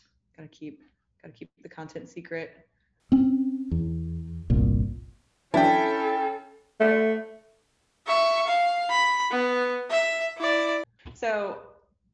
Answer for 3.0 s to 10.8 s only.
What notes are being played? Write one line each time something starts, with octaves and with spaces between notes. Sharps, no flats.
C4 C#4
E2
G1 C2 A#2
E3 F#3 C#4 D4 E4 A4 G5 A5
A3
E5 C#6
F5
B5
B3
E5
E4 D5